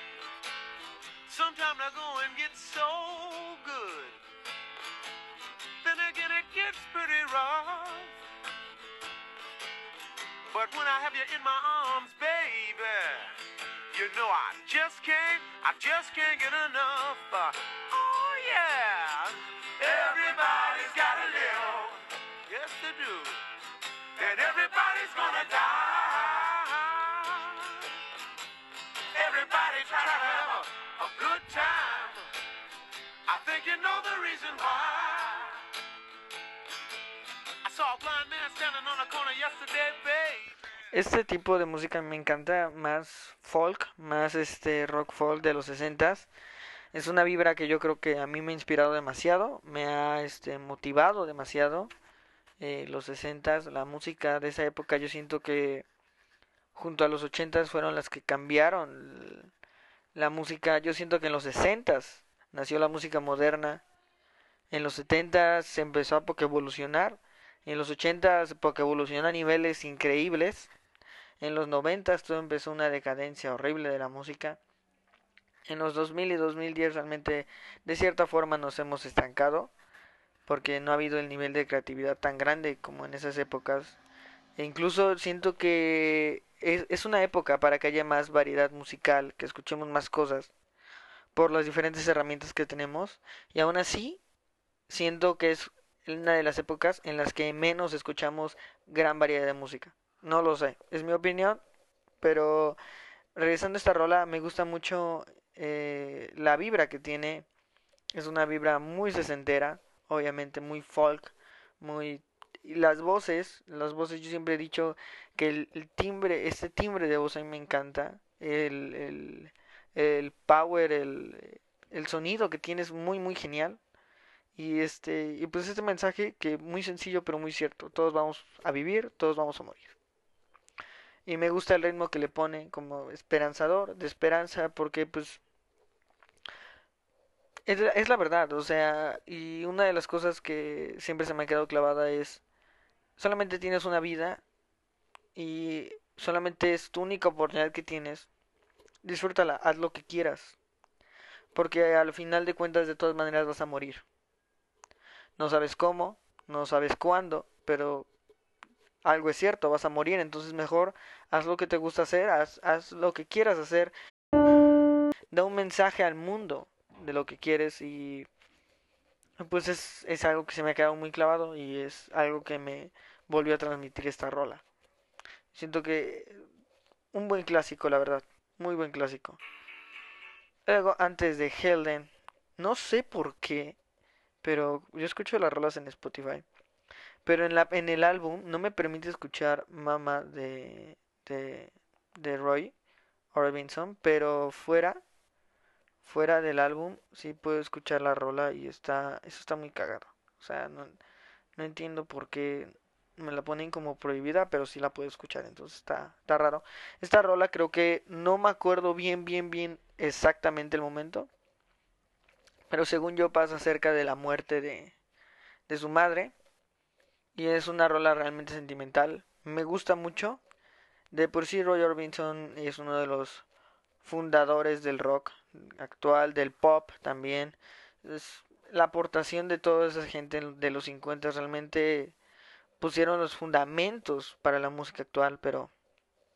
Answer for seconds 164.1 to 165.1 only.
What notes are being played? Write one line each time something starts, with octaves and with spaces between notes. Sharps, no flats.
D4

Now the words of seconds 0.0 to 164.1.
Sometimes the going gets so good. Then again, it gets pretty rough. But when I have you in my arms, baby, you know I just can't, I just can't get enough. Uh, oh, yeah. Everybody's gotta live. Yes, they do. And everybody's gonna die. Everybody try to have a Este tipo de música me encanta, más folk, más este rock folk de los 60 Es una vibra que yo creo que a mí me ha inspirado demasiado, me ha este motivado demasiado. Eh, los 60 la música de esa época yo siento que junto a los 80 fueron las que cambiaron la música. Yo siento que en los 60 nació la música moderna. En los 70 se empezó a evolucionar. En los 80 porque evolucionó a niveles increíbles. En los 90 todo empezó una decadencia horrible de la música. En los 2000 y 2010 realmente de cierta forma nos hemos estancado porque no ha habido el nivel de creatividad tan grande como en esas épocas. E incluso siento que es, es una época para que haya más variedad musical, que escuchemos más cosas por las diferentes herramientas que tenemos y aún así siento que es una de las épocas en las que menos escuchamos gran variedad de música. No lo sé, es mi opinión, pero regresando a esta rola, me gusta mucho eh, la vibra que tiene. Es una vibra muy sesentera, obviamente muy folk, muy... Y las voces, las voces, yo siempre he dicho que el, timbre, este timbre de voz a mí me encanta. El, el, el power, el, el sonido que tiene es muy, muy genial. Y este, y pues este mensaje que muy sencillo pero muy cierto. Todos vamos a vivir, todos vamos a morir. Y me gusta el ritmo que le pone como esperanzador, de esperanza, porque pues es, es la verdad, o sea, y una de las cosas que siempre se me ha quedado clavada es, solamente tienes una vida y solamente es tu única oportunidad que tienes. Disfrútala, haz lo que quieras, porque al final de cuentas de todas maneras vas a morir. No sabes cómo, no sabes cuándo, pero algo es cierto, vas a morir, entonces mejor haz lo que te gusta hacer, haz, haz lo que quieras hacer,